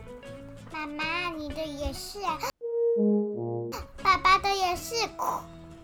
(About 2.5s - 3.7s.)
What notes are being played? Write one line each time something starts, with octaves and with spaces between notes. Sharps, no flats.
A#4
G#3
A#2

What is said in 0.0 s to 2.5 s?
妈妈，你的也是，